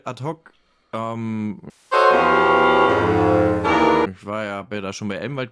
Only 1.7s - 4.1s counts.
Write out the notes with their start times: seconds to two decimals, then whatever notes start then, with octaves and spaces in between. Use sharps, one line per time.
1.92 F#4 A4 C5 C#5 D#5 E5
2.11 E2 B2 F3 C#4 G4 F5
2.88 F2 G#2
3.63 D#2 E3 D4 G#4 A#4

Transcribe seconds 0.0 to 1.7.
ad hoc. Ähm,